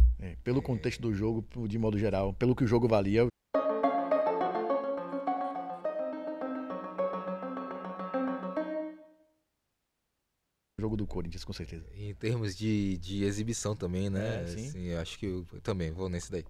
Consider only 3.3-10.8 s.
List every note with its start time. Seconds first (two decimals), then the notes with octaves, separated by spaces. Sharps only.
3.54 C#4 D#5
3.69 A3
3.83 C#4 F5
3.98 F3
4.11 C#4 D#5
4.26 F3 A4
4.41 F3 F#4
4.55 A3 F4
4.70 C#4 C#5
4.84 C#4
4.97 F3
5.12 C#4
5.27 C#4 F#5
5.41 C#4
5.55 F3 F#5
5.70 F3
5.84 D#4 D#5
5.99 C4
6.12 D#4
6.27 D#4
6.41 C4
6.55 D#4
6.70 F#3
6.84 F#3
6.98 F#3 C#5
7.13 F#3
7.28 F#3
7.42 C4
7.57 F#3
7.71 F#3
7.85 F#3
7.99 F#3
8.14 C4
8.27 F#3
8.43 F#3
8.56 D#4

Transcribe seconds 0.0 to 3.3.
É, pelo contexto do jogo, de modo geral, pelo que o jogo valia, é o